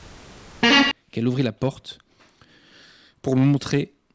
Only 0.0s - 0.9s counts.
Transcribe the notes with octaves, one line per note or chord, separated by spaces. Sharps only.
A#3
C#4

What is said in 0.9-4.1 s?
qu'elle ouvrit la porte pour me montrer